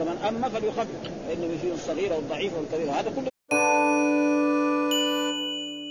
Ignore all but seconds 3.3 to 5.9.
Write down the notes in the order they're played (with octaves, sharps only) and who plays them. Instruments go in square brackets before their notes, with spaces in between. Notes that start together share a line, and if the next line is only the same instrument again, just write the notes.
[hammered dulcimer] D3 [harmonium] D4 B4 D5 [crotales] D#7
[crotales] F#7